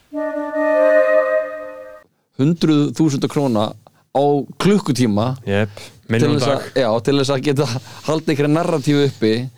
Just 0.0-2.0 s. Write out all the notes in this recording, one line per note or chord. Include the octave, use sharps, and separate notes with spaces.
D4 D#5
D4 D5
D4 D#5
C5
C5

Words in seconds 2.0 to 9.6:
hundruð þúsunda króna á klukkutíma yep, til þess, að, já, til þess að geta haldið einhverja narratífu uppi